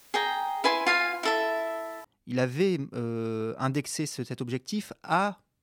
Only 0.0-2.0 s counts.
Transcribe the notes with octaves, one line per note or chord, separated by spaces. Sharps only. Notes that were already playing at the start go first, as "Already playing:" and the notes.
G#4 G5 A#5
E4 B4 G#5 C6
F4 F5 G#5
E4 A4 E5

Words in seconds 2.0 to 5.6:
il avait euh, indexé cet objectif à